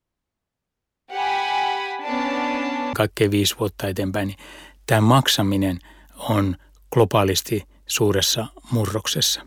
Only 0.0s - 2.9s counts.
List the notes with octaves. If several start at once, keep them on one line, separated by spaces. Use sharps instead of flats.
G4 F#5 G#5 B5
B3 C#4 D4 A5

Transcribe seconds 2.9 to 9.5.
kaikkea viisi vuotta eteenpäin, niin tämä maksaminen on globaalisti suuressa murroksessa.